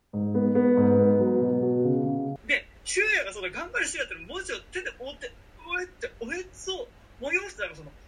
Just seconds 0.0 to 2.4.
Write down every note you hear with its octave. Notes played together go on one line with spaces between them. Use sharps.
G#2
B3
B3
G#2
B3
F#3
B2
F#4
C#3
C#3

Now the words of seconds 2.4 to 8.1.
で修也がその頑張れ修也っての文字を手で追ってこうやっておへつを催したらその